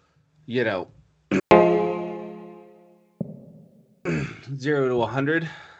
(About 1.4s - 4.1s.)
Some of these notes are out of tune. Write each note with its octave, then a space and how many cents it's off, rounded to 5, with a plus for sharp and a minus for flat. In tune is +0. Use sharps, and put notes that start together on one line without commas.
F3 +0 G#3 +20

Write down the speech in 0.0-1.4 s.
you know,